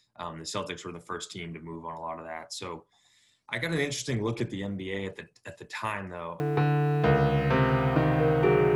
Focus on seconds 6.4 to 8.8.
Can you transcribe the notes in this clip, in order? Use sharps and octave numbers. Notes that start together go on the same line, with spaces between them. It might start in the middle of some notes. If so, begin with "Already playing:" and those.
Already playing: D3 E4 A4
D3
C#2 A#4
C3
D#3
A#4
F#3 G#4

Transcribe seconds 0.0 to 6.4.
Um, the Celtics were the first team to move on a lot of that. So I got an interesting look at the NBA at the at the time, though.